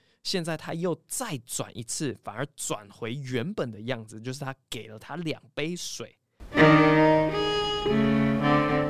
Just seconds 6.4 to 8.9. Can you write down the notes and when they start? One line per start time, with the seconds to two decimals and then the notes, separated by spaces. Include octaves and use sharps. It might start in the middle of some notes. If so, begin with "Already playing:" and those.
6.53 D#3 D4
6.95 D#4
7.32 G#4
7.87 C#3 A3
8.41 D3 C4